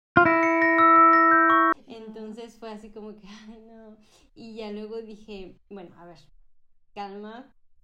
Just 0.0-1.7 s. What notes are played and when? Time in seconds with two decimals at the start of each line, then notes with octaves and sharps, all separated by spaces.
0.17 F4
0.25 E4 A#6
0.43 C#7
0.62 A#6
0.78 E6
0.96 E6
1.13 A#6
1.31 G6
1.50 C#6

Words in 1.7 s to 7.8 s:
Entonces fue así como que, ay no. Y ya luego dije, bueno, a ver, calma,